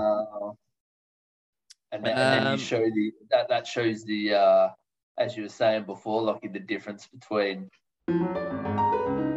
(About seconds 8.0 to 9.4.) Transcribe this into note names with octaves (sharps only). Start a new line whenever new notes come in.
F3
F#3
D5
G#1
G#2
A#5
B4
C#2
D#4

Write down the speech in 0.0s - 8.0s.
Uh, and then, and then Um, you show the that that shows the uh, as you were saying before, like the difference between